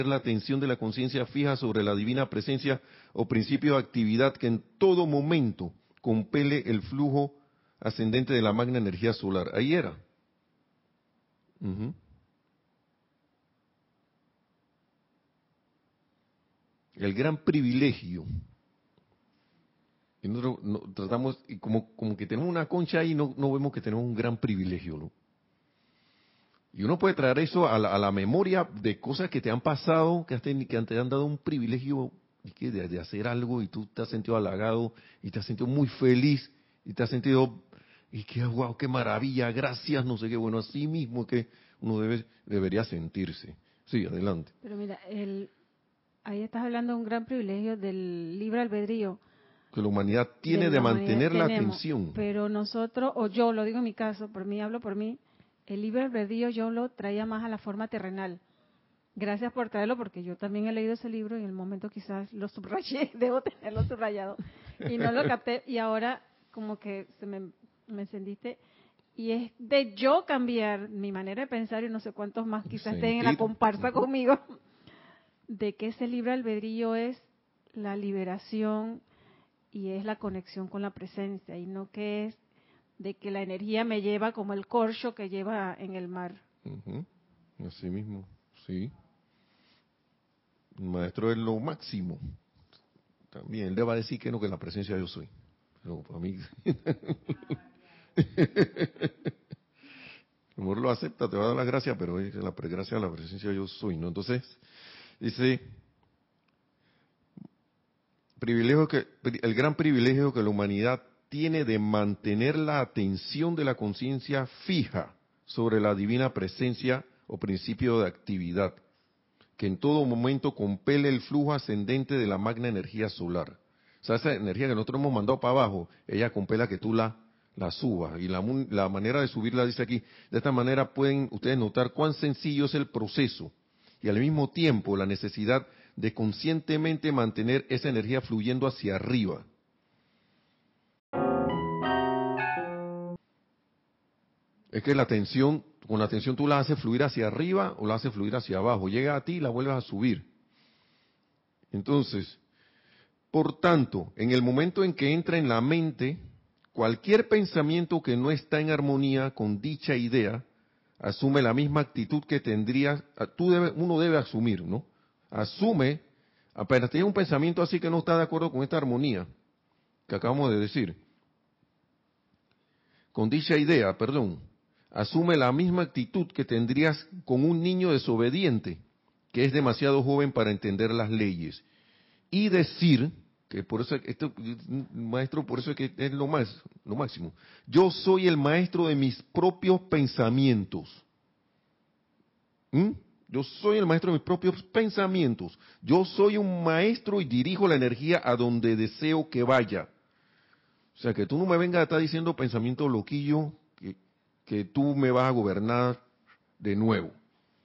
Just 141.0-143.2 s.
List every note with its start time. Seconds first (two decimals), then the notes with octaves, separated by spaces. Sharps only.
141.13 D#2 C3 F3 B3 C#4
141.46 E2 B5
141.81 C3 F#4 D#5 E5 A#5 G6
142.37 F#5 G#5 A5
142.57 F3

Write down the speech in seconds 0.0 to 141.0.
la atención de la conciencia fija sobre la divina presencia o principio de actividad que en todo momento compele el flujo ascendente de la magna energía solar. Ahí era. El gran privilegio y nosotros tratamos, y como, como que tenemos una concha ahí, no, no vemos que tenemos un gran privilegio, ¿no? Y uno puede traer eso a la, a la memoria de cosas que te han pasado, que, has que te han dado un privilegio de, de, hacer algo y tú te has sentido halagado y te has sentido muy feliz y te has sentido, y que wow, qué maravilla, gracias, no sé qué, bueno, así mismo que uno debe, debería sentirse. Sí, adelante. Pero mira, el, ahí estás hablando de un gran privilegio del libre albedrío que la humanidad tiene de, mantener la atención. Pero nosotros, o yo lo digo en mi caso, por mí hablo por mí, el libre albedrío yo lo traía más a la forma terrenal. Gracias por traerlo porque yo también he leído ese libro y en el momento quizás lo subrayé, debo tenerlo subrayado y no lo capté y ahora como que se me, me encendiste. Y es de yo cambiar mi manera de pensar y no sé cuántos más quizás estén en la comparsa conmigo de que ese libre albedrío es la liberación y es la conexión con la presencia y no que es de que la energía me lleva como el corcho que lleva en el mar. Así mismo, sí. El maestro es lo máximo. También él le va a decir que no, que la presencia yo soy. Pero para mí. El amor lo acepta, te va a dar las gracias, pero es la gracia de la presencia yo soy, ¿no? Entonces, dice, privilegio que, el gran privilegio que la humanidad tiene de mantener la atención de la conciencia fija sobre la divina presencia o principio de actividad, que en todo momento compele el flujo ascendente de la magna energía solar. O sea, esa energía que nosotros hemos mandado para abajo, ella compela que tú la, la subas. Y la, la manera de subirla dice aquí, de esta manera pueden ustedes notar cuán sencillo es el proceso y al mismo tiempo la necesidad de conscientemente mantener esa energía fluyendo hacia arriba.